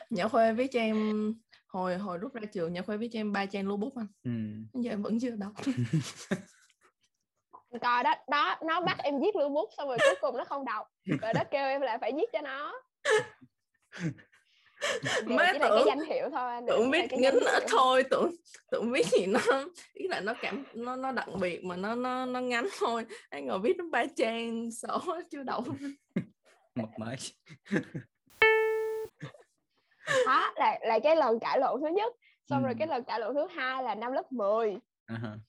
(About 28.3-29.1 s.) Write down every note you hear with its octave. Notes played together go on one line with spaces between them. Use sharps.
A4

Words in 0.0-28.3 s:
Nhã Khuê viết cho em hồi hồi rút ra trường Nhã Khuê viết cho em ba trang lưu bút anh. Ừ. Giờ em vẫn chưa đọc coi đó đó nó bắt em viết lưu bút xong rồi cuối cùng nó không đọc. Rồi nó kêu em là phải viết cho nó. Chỉ là cái tưởng- danh hiệu thôi anh tưởng biết ít hiệu. thôi tưởng tưởng biết gì nó ý là nó cảm nó nó đặc biệt mà nó nó nó ngắn thôi. Anh ngồi viết đến ba trang sổ chưa đọc. Mật mã